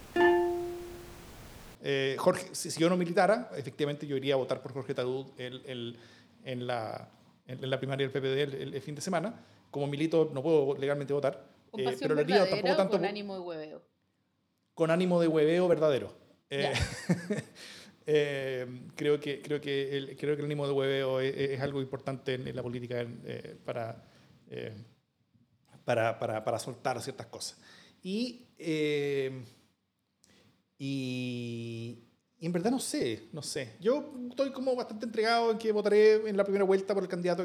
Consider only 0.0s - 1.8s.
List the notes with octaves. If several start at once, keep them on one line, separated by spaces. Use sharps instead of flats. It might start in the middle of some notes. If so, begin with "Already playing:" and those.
F4 A5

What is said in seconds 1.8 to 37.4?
Eh, Jorge, si, yo no militara, efectivamente yo iría a votar por Jorge Tadud el, el, en, la, en, la primaria del PPD el, fin de semana. Como milito, no puedo legalmente votar. Eh, pero lo haría tampoco tanto. Con ánimo de hueveo. Con ánimo de hueveo verdadero. Eh, Eh, creo, que, creo, que el, creo que el ánimo de hueveo es, algo importante en, la política eh, para, eh, para, para, para, soltar ciertas cosas. Y, y, en verdad no sé, no sé. Yo estoy como bastante entregado en que votaré en la primera vuelta por el candidato